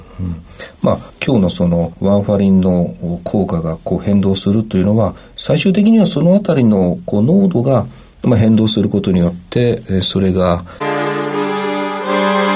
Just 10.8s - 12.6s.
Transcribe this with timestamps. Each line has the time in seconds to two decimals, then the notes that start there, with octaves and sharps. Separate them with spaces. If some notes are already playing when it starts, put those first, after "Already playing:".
Already playing: D3 G#3 D4 F4 G#4
11.31 G3 D4 G#4
12.05 G3 D4 G#4 C5